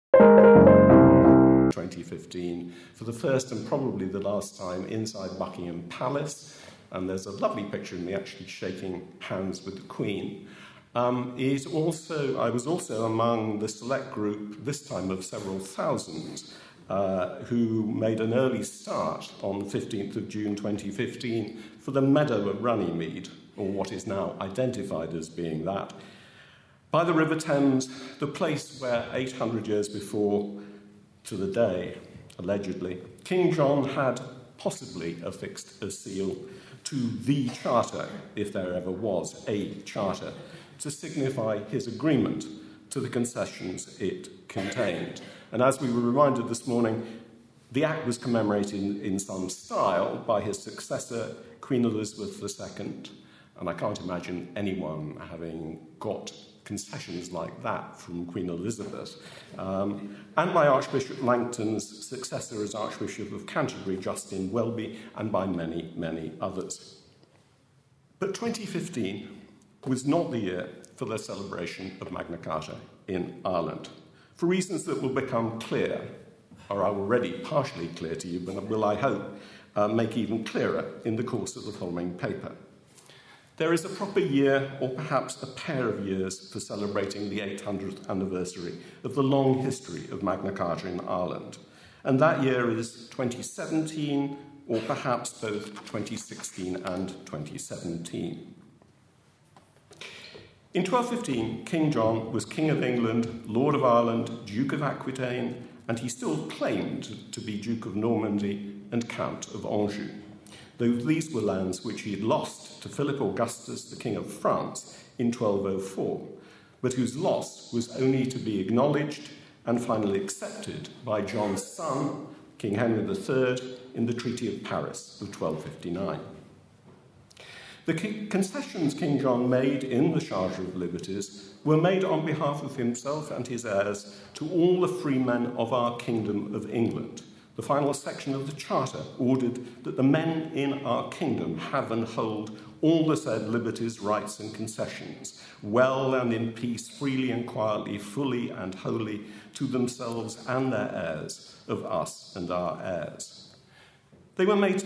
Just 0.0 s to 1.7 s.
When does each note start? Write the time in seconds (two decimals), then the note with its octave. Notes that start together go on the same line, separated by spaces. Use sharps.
0.14 C5
0.19 G#3 A#4
0.38 C5
0.43 A#4
0.55 F#1
0.67 C5
0.89 C2
1.25 C2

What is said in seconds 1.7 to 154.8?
2015 for the first and probably the last time inside Buckingham Palace. And there's a lovely picture of me actually shaking hands with the Queen. Um, also, I was also among the select group, this time of several thousand, uh, who made an early start on the 15th of June 2015 for the Meadow at Runnymede, or what is now identified as being that, by the River Thames, the place where 800 years before to the day, allegedly, King John had possibly affixed a seal to the charter, if there ever was a charter, to signify his agreement to the concessions it contained. And as we were reminded this morning, the act was commemorated in, in some style by his successor, Queen Elizabeth II and I can't imagine anyone having got concessions like that from Queen Elizabeth. Um, and by Archbishop Langton's successor as Archbishop of Canterbury, Justin Welby, and by many, many others. But 2015 was not the year for the celebration of Magna Carta in Ireland, for reasons that will become clear, or are already partially clear to you, but will, I hope, uh, make even clearer in the course of the following paper. There is a proper year, or perhaps a pair of years, for celebrating the 800th anniversary of the long history of Magna Carta in Ireland. And that year is 2017, or perhaps both 2016 and 2017. In 1215, King John was King of England, Lord of Ireland, Duke of Aquitaine, and he still claimed to be Duke of Normandy and Count of Anjou though these were lands which he had lost to Philip Augustus, the King of France, in 1204, but whose loss was only to be acknowledged and finally accepted by John's son, King Henry III, in the Treaty of Paris of 1259. The concessions King John made in the Charter of Liberties were made on behalf of himself and his heirs to all the freemen of our Kingdom of England the final section of the Charter ordered that the men in our kingdom have and hold all the said liberties, rights, and concessions, well and in peace, freely and quietly, fully and wholly, to themselves and their heirs, of us and our heirs. They were made to